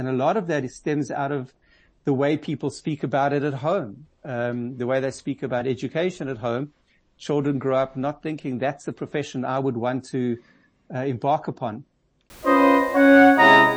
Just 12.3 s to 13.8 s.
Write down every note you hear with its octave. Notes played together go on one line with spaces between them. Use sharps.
C#4 F4 B4 C5 D#5
C#4 C#5 F#5
C3 G#3 C#4 E4 D#5 A#5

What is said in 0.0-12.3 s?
And a lot of that stems out of the way people speak about it at home, um, the way they speak about education at home. Children grow up not thinking that's the profession I would want to uh, embark upon.